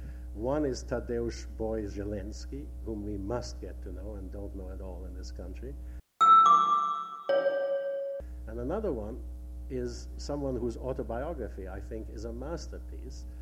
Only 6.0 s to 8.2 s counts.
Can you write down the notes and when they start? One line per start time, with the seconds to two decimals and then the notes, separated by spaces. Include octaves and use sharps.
6.21 E6
6.46 D6
7.29 C#5